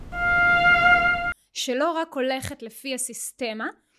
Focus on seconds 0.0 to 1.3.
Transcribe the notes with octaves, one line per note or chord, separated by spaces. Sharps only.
F5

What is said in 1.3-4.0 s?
שלא רק הולכת לפי הסיסטמה,